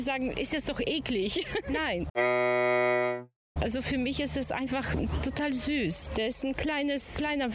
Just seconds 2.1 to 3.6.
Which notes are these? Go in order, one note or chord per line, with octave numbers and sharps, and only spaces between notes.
B2